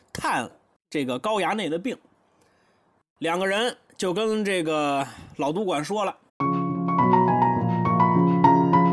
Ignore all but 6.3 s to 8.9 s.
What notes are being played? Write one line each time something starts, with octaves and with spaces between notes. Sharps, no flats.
C#3 F3 C#6
C#3
F3
C#6
B2 F#3 B5
A#5
B2 F#3 G#5
A#5
A#2 F3
A#2 F3 C#6
B5
C#3 F3
C#3 F3 A#5
C#3 F3 B5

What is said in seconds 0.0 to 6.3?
探这个高衙内的病，两个人就跟这个老督管说了，